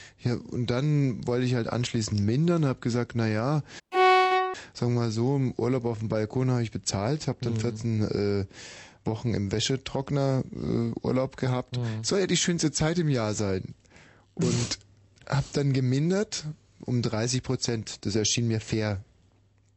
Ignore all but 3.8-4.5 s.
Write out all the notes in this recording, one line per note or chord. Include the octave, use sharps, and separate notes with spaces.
F#4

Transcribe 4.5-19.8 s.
sagen wir mal so, im Urlaub auf dem Balkon habe ich bezahlt, hab dann Mhm. 14 äh, Wochen im Wäschetrockner äh, Urlaub gehabt. Mhm. Soll ja die schönste Zeit im Jahr sein. Und hab dann gemindert um 30 Prozent. Das erschien mir fair.